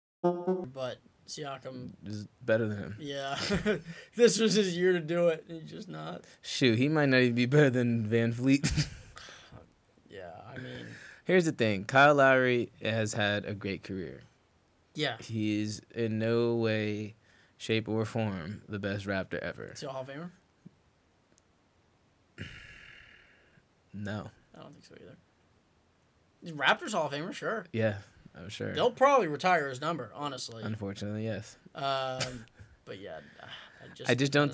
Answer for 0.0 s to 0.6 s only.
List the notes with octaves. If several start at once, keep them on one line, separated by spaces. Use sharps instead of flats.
F3
F#3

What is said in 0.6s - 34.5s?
but Siakam, Is better than him. yeah, this was his year to do it, and he's just not. Shoot, he might not even be better than VanVleet. Yeah, I mean, Here's the thing: Kyle Lowry has had a great career. yeah, He's in no way, shape, or form the best Raptor ever. is he a Hall of Famer? No. I don't think so either. Raptors Hall of Famer, sure. Yeah, I'm sure. They'll probably retire his number, honestly. Unfortunately, yes. Um, but yeah, I just I just don't